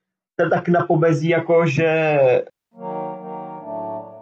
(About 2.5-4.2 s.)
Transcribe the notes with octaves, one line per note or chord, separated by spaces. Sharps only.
D#3 F#3 A#3
D#3 F#3 A#3
A2 F#3 A3 D4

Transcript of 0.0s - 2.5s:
jsem tak na pobezí, jako že